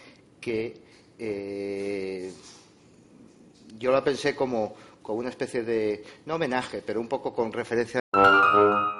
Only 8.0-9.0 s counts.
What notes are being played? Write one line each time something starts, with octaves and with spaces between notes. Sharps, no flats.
G2 E6
F6
D6
D#6
G#2
D#6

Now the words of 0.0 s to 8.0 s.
que eh, yo la pensé como, como una especie de, no homenaje, pero un poco con referencia